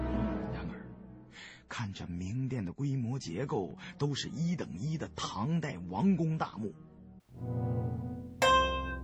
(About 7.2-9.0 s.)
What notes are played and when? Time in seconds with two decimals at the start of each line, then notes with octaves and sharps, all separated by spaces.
7.32 F1 A#2 B3
8.42 C2 F2 C5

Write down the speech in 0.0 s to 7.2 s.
然而，看着明殿的规模结构，都是一等一的唐代王宫大墓。